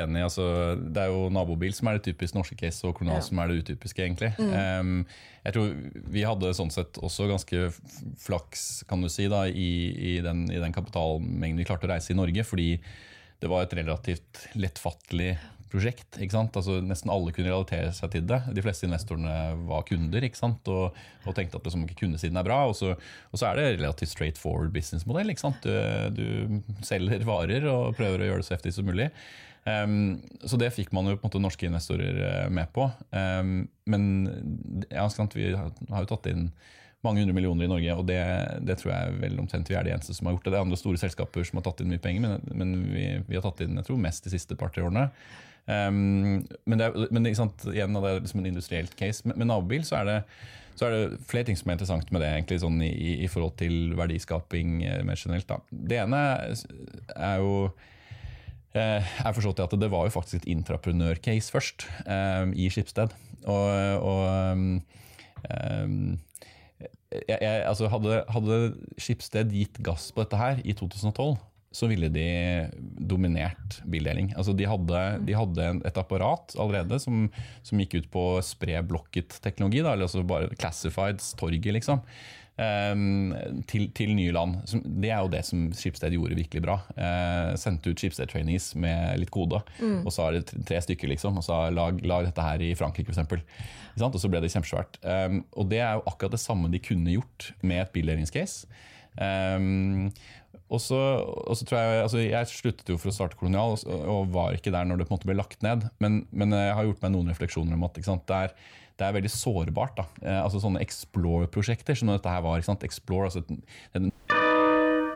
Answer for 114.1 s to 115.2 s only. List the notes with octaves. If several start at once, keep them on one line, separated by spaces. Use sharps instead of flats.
D#4 B4 D5